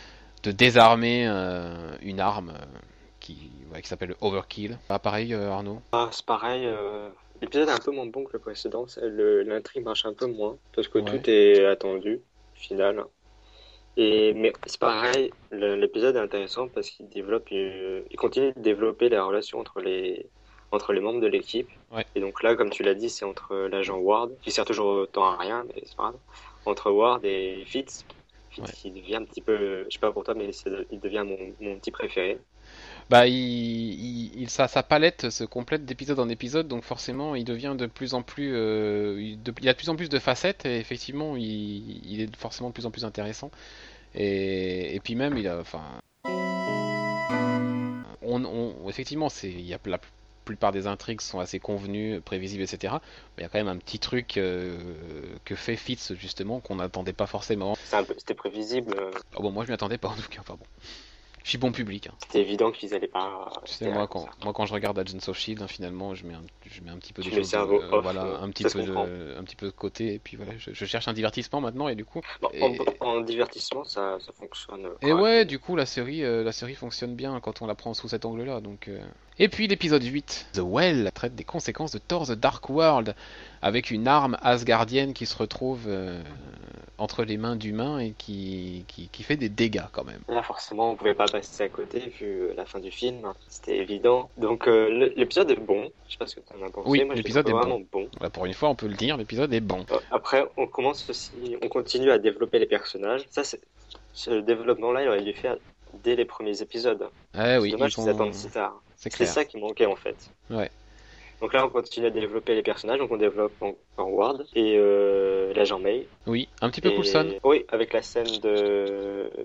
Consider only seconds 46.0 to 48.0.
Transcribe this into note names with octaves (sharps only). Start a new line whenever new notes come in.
F#3 C4 E5 B5
C3 G#3 D#4
A#2 B3 D4 D6 C7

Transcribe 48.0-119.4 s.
on, on- effectivement, c'est, il y a la plupart des intrigues sont assez convenues, prévisibles, etc. Mais il y a quand même un petit truc euh, que fait Fitz justement qu'on n'attendait pas forcément. C'était prévisible. euh, Ah bon, moi je m'y attendais pas en tout cas. Enfin bon, je suis bon public. hein. C'était évident qu'ils allaient pas. Tu sais, moi quand, moi quand je regarde Agents of Shield, hein, finalement, je mets un, je mets un petit peu des choses, cerveau euh, voilà, euh, un petit peu de, un petit peu de côté, et puis voilà, je, je cherche un divertissement maintenant, et du coup, Bon, Et- en, en divertissement, ça, ça fonctionne. et ouais, du coup, la série, euh, la série fonctionne bien quand on la prend sous cet angle-là, donc. euh. Et puis l'épisode 8, The Well, traite des conséquences de Thor The Dark World, avec une arme asgardienne qui se retrouve euh, entre les mains d'humains et qui, qui, qui fait des dégâts quand même. Là, forcément, on pouvait pas passer à côté vu la fin du film. C'était évident. Donc, euh, l'épisode est bon. Je sais pas ce que t'en as pensé. Oui, Moi, l'épisode est vraiment bon. Voilà, pour une fois, on peut le dire, l'épisode est bon. Euh, Après, on commence aussi, on continue à développer les personnages. Ça, c'est, ce développement-là, il aurait dû faire dès les premiers épisodes. C'est oui, dommage ils qu'ils attendent si tard. c'est ça qui manquait en fait. Ouais. Donc là, on continue à développer les personnages. Donc on développe encore Ward et euh, l'agent May. Oui, un petit peu Et- Coulson. Oui, avec la scène de